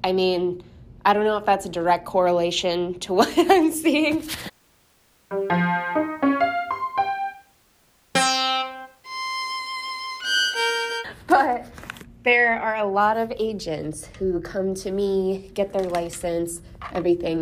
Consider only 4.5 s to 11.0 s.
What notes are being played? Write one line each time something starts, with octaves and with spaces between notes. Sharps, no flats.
G3
F3
D#4
C#4
F5
C6
G5
C4
C6
F#6 G6
A#4 G6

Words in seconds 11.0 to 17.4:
but there are a lot of agents who come to me, get their license, everything.